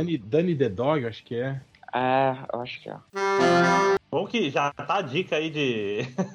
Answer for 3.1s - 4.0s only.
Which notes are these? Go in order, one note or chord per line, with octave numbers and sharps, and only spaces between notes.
G3
C3 F3
G3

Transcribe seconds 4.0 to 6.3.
Bom que já tá a dica aí de,